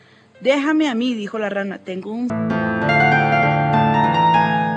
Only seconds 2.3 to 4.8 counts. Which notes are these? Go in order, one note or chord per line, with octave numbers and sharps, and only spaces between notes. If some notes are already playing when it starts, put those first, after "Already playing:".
Already playing: A2 E3 E5
F2
D3
F5
F#5
F2 G5
F5
D3
A2 A5
A#5
E3
A#5
A2 G#5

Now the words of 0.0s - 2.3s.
Déjame a mí, dijo la rana, tengo un